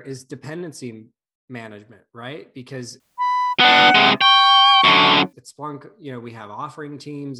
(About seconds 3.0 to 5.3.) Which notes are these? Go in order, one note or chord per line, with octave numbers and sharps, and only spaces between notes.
B5
B3 D4 F#5
C3 G#3
G5 C#6
F#2 D3